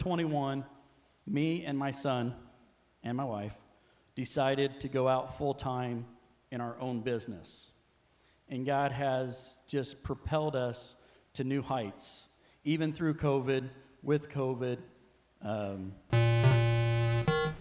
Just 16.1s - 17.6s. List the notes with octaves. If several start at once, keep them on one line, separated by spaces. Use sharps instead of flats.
A#2
C3
A#2
D#3